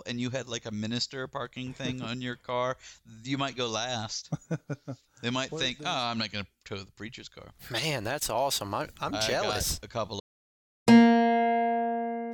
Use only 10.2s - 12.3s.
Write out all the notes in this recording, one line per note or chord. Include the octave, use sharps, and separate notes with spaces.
A#3